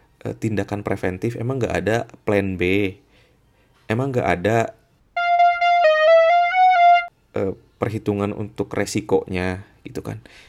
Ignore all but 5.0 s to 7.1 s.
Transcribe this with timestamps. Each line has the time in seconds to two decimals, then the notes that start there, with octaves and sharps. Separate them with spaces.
5.16 F5
5.39 F5
5.61 F5
5.84 D#5
6.08 E5
6.30 F5
6.52 F#5
6.76 F5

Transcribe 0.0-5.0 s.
uh, tindakan preventif emang nggak ada plan B emang nggak ada